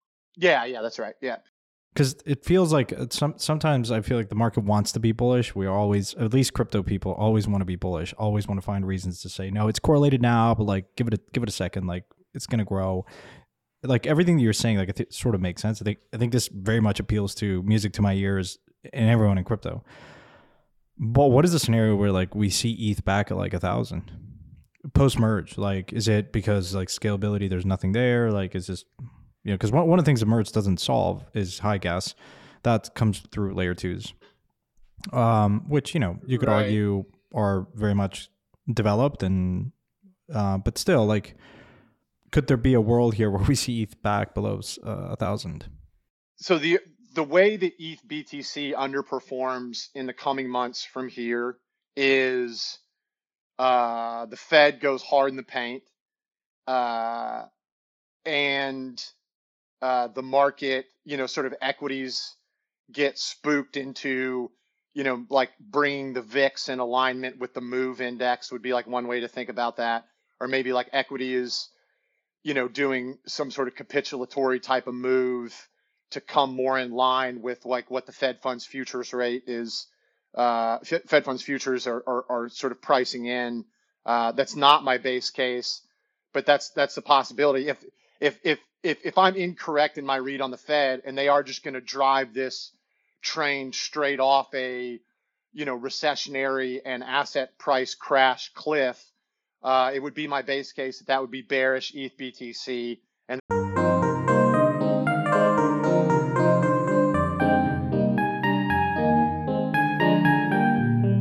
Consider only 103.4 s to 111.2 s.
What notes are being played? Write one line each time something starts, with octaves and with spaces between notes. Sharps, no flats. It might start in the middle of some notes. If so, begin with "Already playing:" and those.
G2 A#4
F3 C4 D#4 C5
C3 A#4
G3 A#3 D#4 C5
D3 D#5
G#3 C4 D#4
D#3 F5
D5
G#3 D#4 C5
D3 A#4
F3 C4 D#4 A#4
C3 A#4
F3 C4 D#4 C5
D3 C5
G3 D4 C5
F2 D5
D3 G#3 C4 D#4 G5
C3
G3 A#3 D#4
C3 G#5
G3 D4 A#5
F2 G#5
D#3 A#3 D#4
D#3
G#3 C4
D3 G#5
F3 G#3 D4 A#5
D3 G#5
G3 A#3 G5
A#2
G3